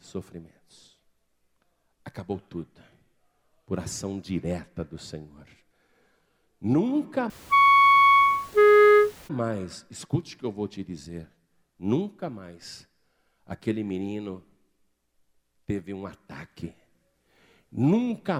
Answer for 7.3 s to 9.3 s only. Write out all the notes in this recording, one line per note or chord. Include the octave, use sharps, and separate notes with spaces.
C#6
G#4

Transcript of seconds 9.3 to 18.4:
mais, escute o que eu vou te dizer, nunca mais aquele menino teve um ataque. Nunca